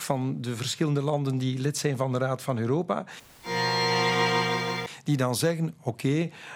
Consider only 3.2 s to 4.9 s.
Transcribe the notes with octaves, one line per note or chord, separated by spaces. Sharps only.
B2 F3 A#4 F5